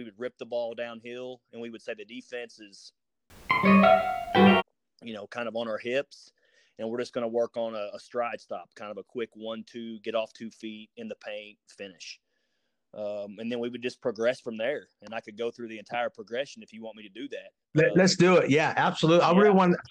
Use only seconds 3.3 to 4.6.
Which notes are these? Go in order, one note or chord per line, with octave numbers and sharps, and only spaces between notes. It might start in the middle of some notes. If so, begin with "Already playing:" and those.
C6
G3 C#5 D#5
E5 F#5 E6 F6
F5
G3 F#4 B4 G5
A#4 C#5 E5 F5 G5